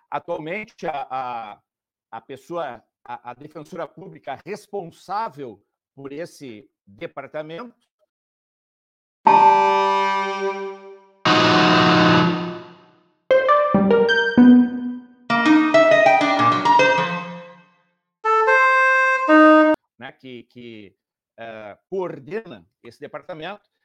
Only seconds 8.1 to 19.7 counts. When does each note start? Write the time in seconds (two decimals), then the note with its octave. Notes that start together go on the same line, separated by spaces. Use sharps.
9.27 G3 A5
11.26 F3 D#4 F#4
13.31 C5
13.49 D5
13.74 G3
13.91 A#4
14.09 G6
14.38 B3
15.30 A#3
15.45 D#4
15.74 E5
15.91 D#5
16.06 G5
16.21 D4
16.39 A#2
16.52 F#3
16.65 A#5
16.79 C5
16.98 F3
18.25 A4
18.47 C5
19.28 D#4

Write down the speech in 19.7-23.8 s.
né, que, que uh, coordena esse departamento,